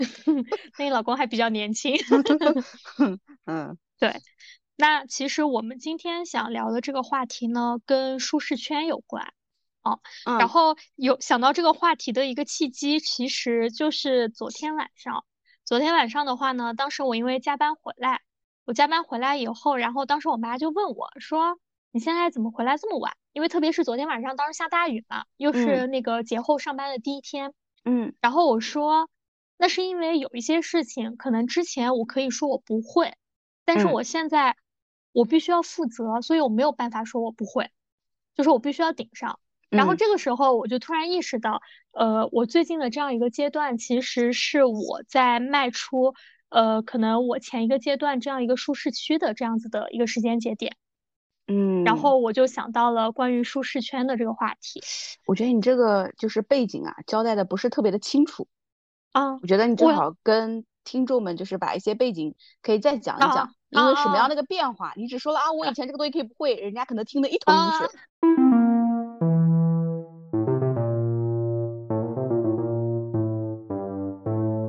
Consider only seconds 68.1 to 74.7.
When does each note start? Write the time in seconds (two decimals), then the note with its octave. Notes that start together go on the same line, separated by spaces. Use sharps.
68.23 E4
68.37 C4
68.52 A#3
69.21 E3
70.33 A2
70.47 C3
70.62 C3
70.76 A#2
71.90 A2
72.02 A#2
72.16 C3
72.30 A#2
72.44 A2
72.58 A#2
73.14 A2
73.70 G2
74.26 A2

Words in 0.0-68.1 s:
那你老公还比较年轻。嗯，对。那其实我们今天想聊的这个话题呢，跟舒适圈有关。哦，然后有想到这个话题的一个契机，其实就是昨天晚上。昨天晚上的话呢，当时我因为加班回来。我加班回来以后，然后当时我妈就问我说：“你现在怎么回来这么晚？因为特别是昨天晚上，当时下大雨嘛，又是那个节后上班的第一天。”嗯，然后我说：“那是因为有一些事情，可能之前我可以说我不会，但是我现在我必须要负责，所以我没有办法说我不会，就是我必须要顶上。然后这个时候，我就突然意识到，呃，我最近的这样一个阶段，其实是我在迈出。”呃，可能我前一个阶段这样一个舒适区的这样子的一个时间节点，嗯，然后我就想到了关于舒适圈的这个话题。我觉得你这个就是背景啊，交代的不是特别的清楚啊。我觉得你正好跟听众们就是把一些背景可以再讲一讲，因为什么样的一个变化，你只说了啊，我以前这个东西可以不会，人家可能听得一头雾水